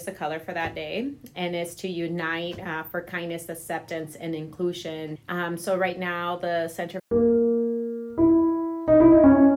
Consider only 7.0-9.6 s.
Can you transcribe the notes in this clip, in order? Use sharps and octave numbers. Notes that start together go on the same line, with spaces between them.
A#3
E4
D#4
E4
D#4
C#4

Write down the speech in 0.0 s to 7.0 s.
the color for that day, and it's to unite uh, for kindness, acceptance, and inclusion. Um, so right now, the Center